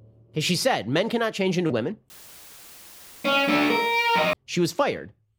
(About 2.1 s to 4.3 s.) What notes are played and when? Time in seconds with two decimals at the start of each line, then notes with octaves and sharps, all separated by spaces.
3.25 C#4
3.48 A3 D4
3.70 A#4
4.15 F2 D#5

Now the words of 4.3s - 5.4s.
She was fired.